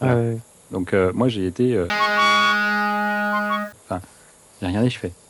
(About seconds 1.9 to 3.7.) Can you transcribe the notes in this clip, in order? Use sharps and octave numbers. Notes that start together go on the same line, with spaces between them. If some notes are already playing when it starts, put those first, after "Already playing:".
Already playing: G#3
C#6
C#6
C6
C#6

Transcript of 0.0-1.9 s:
Donc, moi, j'ai été.